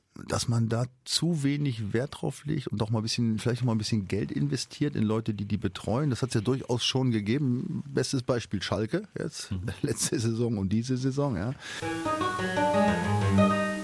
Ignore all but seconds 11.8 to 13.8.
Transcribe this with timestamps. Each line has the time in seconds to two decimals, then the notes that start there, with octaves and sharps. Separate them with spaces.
11.82 E3
12.05 D#4
12.21 F#4
12.39 F#3
12.56 D4
12.74 G#3
12.88 F2
13.04 G#2
13.21 G2
13.38 D#5
13.50 D#4